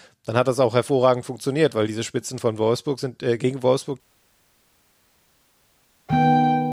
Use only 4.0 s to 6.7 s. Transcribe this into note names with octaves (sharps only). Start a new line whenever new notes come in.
D#3 B3 G5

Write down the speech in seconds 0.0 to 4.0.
dann hat das auch hervorragend funktioniert, weil diese Spitzen von Wolfsburg sind äh, gegen Wolfsburg,